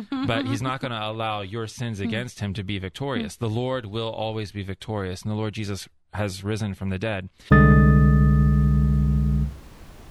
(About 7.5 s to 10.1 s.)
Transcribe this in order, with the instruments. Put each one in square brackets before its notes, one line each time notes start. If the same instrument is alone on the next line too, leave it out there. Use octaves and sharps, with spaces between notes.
[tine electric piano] C2 D3 G#3 D#6 A6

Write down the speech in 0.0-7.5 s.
but he's not going to allow your sins against him to be victorious. The Lord will always be victorious, and the Lord Jesus has risen from the dead.